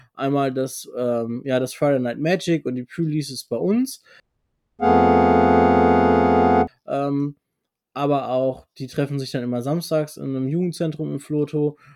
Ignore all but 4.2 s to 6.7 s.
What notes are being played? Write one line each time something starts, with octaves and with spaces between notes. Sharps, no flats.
F2 A3 B3 G#4 F5 F#5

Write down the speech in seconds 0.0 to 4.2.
Einmal das, ähm, ja, das Friday Night Magic und die Pre-Releases bei uns.